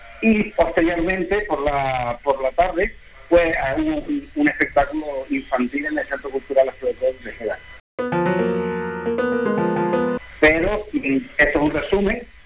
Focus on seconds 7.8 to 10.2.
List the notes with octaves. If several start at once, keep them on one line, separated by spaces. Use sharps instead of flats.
B3
F3
F#3
A#3
A#3
B3
A#3
G#3
F3
F3
B3